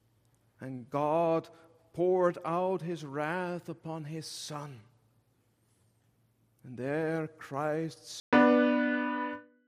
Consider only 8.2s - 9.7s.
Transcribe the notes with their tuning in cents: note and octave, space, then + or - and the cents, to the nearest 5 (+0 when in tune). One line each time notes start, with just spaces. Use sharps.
B3 +0 D4 +15 B4 -10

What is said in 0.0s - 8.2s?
And God poured out his wrath upon his Son. And there Christ